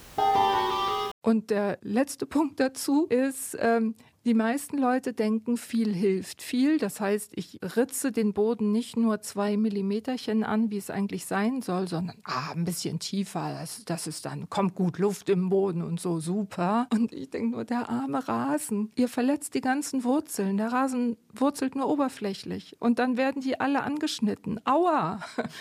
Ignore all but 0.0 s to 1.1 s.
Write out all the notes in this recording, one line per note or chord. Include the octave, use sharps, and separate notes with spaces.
G#4 G5 A5
G4 A5 B5
F#4 A5 B5
G4
G#4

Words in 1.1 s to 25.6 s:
Und der letzte Punkt dazu ist, ähm, die meisten Leute denken, viel hilft viel. Das heißt, ich ritze den Boden nicht nur zwei Millimeterchen an, wie es eigentlich sein soll, sondern ah, ein bisschen tiefer. Das, das ist dann, kommt gut Luft im Boden und so super. Und ich denke nur, der arme Rasen. Ihr verletzt die ganzen Wurzeln. Der Rasen wurzelt nur oberflächlich. Und dann werden die alle angeschnitten. Aua!